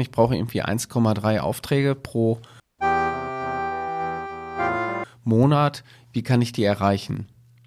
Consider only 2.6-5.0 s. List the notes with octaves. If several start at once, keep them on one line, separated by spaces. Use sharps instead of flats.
E2 G4 G5
C3
E2
E3
E2
E2
A2 F4 F5
G3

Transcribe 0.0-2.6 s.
Ich brauche irgendwie 1,3 Aufträge pro